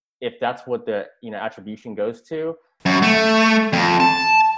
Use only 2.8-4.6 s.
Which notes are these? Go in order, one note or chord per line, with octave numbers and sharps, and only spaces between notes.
F#2
A3
F2
A5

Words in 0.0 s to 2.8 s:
if that's what the you know attribution goes to,